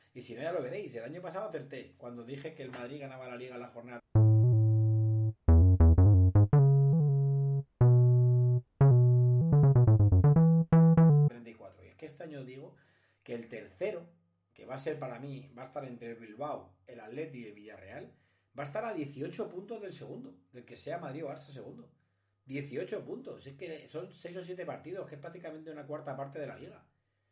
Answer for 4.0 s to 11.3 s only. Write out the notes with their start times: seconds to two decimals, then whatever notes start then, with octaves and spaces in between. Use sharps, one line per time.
4.15 A2
4.43 B2
4.53 A2
5.48 E2
5.62 F#2
5.80 E2
5.98 F#2
6.06 G#2
6.14 F#2
6.35 G#2
6.53 D3
6.59 C#3
6.93 E3
7.00 D3
7.08 C#3
7.81 B2
8.81 C#3
8.91 B2
9.41 E3
9.52 D3
9.63 C#3
9.75 B2
9.87 A2
9.99 G#2
10.12 F#2
10.24 D3
10.36 E3
10.72 E3
10.97 E3
11.10 D3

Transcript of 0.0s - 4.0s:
y si no ya lo veréis. El año pasado acerté cuando dije que el Madrid ganaba la liga en la jornada